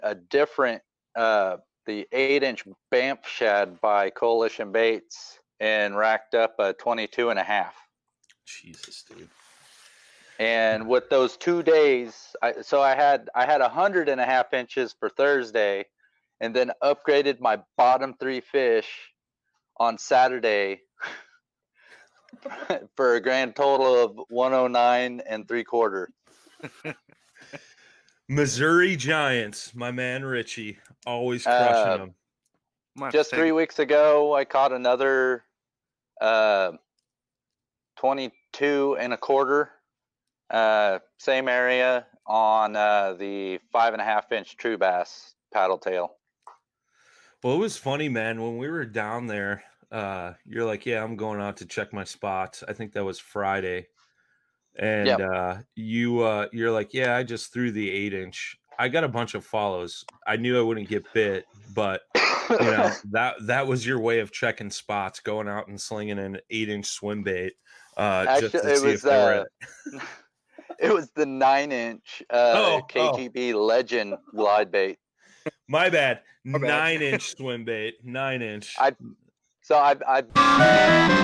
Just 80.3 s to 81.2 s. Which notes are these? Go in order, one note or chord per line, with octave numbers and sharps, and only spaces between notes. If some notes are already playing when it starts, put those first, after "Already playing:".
C#4 C5 D6
D3 E3 D#5 F#5
G3 D#4
E2 E4
G2 F#3 C5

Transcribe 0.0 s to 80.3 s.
a different uh, the eight inch Banff shad by Coalition Baits and racked up a 22 and a half. Jesus, dude. And with those two days, I, so I had I had a hundred and a half inches for Thursday, and then upgraded my bottom three fish on Saturday for a grand total of 109 and three quarter. Missouri Giants, my man Richie, always crushing Uh, them. might Just three weeks ago, I caught another uh, 22 and a quarter, uh, same area on uh, the five and a half inch true bass paddle tail. Well, it was funny, man. When we were down there, uh, you're like, "Yeah, I'm going out to check my spots." I think that was Friday, and Yep. uh, you uh, you're like, "Yeah, I just threw the eight inch." I got a bunch of follows. I knew I wouldn't get bit, but you know that that was your way of checking spots, going out and slinging an eight inch swim bait. Uh, just to it see was if they were uh, it was the nine inch uh, Oh, oh. KGB Legend glide bait. my bad. My bad. Nine inch swim bait, nine inch. I- So I've I've